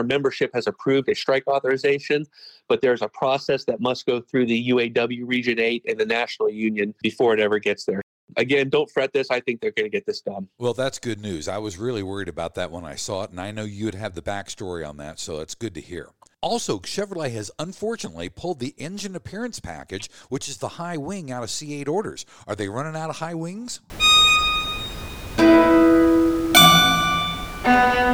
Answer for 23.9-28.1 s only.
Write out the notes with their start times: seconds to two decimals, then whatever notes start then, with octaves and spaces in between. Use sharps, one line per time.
24.01 D#6
25.38 D#4 E4 B4
26.55 F#5 D6
27.64 B3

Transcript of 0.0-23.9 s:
membership has approved a strike authorization, but there's a process that must go through the UAW Region 8 and the National Union before it ever gets there. Again, don't fret this. I think they're going to get this done. Well, that's good news. I was really worried about that when I saw it, and I know you'd have the backstory on that, so it's good to hear. Also, Chevrolet has unfortunately pulled the engine appearance package, which is the high wing, out of C8 orders. Are they running out of high wings?